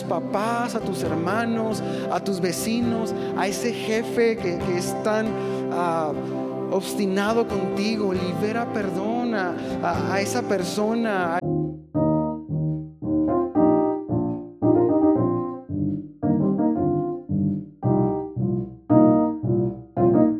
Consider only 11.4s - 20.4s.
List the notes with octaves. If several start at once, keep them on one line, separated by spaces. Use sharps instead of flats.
D#2 D#3 C4 F4
D#2 D#3 A#3 D#4
D#2 D#3
D#2 D#3
C4 F4
A#1 A#2 F3 D#4 G4
A#1 A#2 F3
A#1 A#2 F3 D#4 G4
F4 A#4
D#4 G4
D#4 G4
A#1 A#2 F3 C4 F4
G1 G2 D#3
G1 G2 D#3 A#3 D#4
G3 C4
A#3 D#4
G1 G2 D#3 C4 F4
G1 G2 D#3
C2 A#2 F3 D#4 G4
C2 A#2 F3
C2 A#2 F3 A#3 D#4
C2 A#2 F3
C2 A#2 F3 C4 F4
A#3 D#4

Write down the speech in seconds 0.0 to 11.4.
papás, a tus hermanos, a tus vecinos, a ese jefe que, es tan uh, obstinado contigo. Libera perdón a, a, esa persona, a